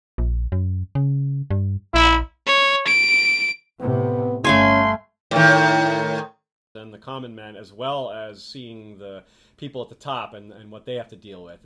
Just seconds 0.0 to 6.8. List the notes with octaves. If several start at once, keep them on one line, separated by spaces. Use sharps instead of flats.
A#1
F#2
C#3
G2
A#1 E4
C#5
D7
A2 C3 B3
G1 A3 C#4 F5 G#5 C6
A2 D#3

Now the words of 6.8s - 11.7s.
and the common men, as well as seeing the people at the top and, and what they have to deal with.